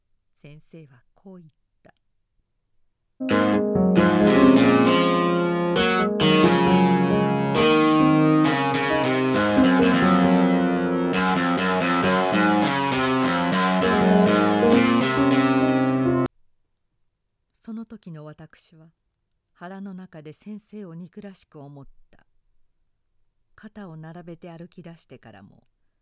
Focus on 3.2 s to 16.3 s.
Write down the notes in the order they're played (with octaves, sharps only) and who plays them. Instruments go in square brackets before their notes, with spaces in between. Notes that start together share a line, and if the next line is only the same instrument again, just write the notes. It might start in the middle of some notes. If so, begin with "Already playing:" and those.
Already playing: [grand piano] C4 D#4
[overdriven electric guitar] G#2 [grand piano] A#3
[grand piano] G#3
F#3
[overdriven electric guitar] G#2 [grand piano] F3
[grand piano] G#3
[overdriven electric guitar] C3
[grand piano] C#4
C4
[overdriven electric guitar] A#2
[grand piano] G#3
[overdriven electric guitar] F3
[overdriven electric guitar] F#3 [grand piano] A#3
[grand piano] G#3
[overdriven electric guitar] D#3 [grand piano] F#3
[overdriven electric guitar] C#3 [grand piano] F3
[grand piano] F#3
G#3
[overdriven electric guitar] D#3 [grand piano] A#3
[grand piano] C4
[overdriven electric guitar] C#3
C#3
[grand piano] D#4
[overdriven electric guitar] C3
G#2
[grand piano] C4
[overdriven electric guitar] F#2
[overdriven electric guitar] F#2 [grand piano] A#3
[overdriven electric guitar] F2
[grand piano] F#3
F#3
[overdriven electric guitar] F#2
F2
F#2
F2
[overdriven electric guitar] F#2 [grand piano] F#3
[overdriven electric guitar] G#2
C#3
C3
F2
F#2
[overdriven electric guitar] F#2 [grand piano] A#3
[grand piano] G#3
F#3
G#3
[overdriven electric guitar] G#2
[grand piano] A#3
[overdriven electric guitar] A#2 [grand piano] C4
[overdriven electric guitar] C3
[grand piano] C#4
[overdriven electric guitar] C3
[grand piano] D#4
F4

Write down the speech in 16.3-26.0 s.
その時の私は腹の中で先生を憎らしく思った。肩を並べて歩き出してからも